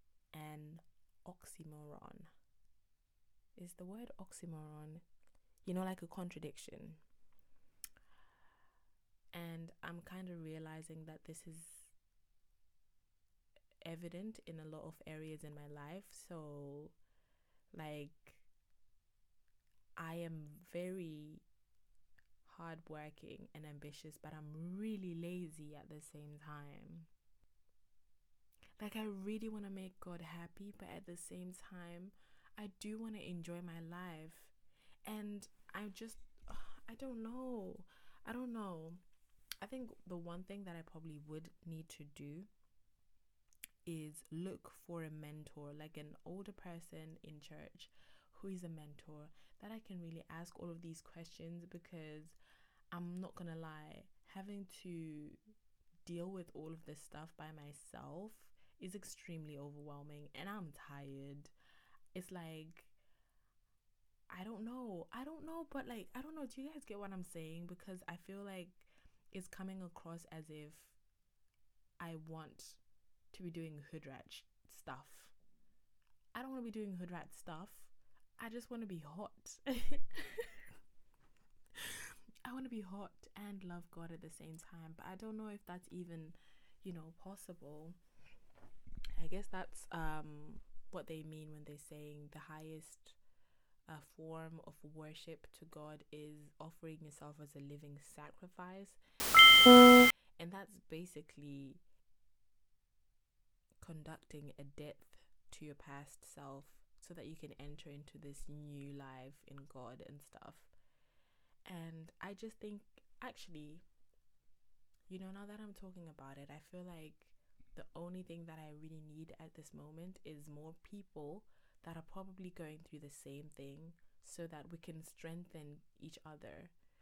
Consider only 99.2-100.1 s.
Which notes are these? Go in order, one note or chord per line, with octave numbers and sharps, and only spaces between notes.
E6 C7 G7
B3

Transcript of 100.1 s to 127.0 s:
and that's basically conducting a depth to your past self so that you can enter into this new life in God and stuff. And I just think, actually, you know, now that I'm talking about it, I feel like the only thing that I really need at this moment is more people that are probably going through the same thing so that we can strengthen each other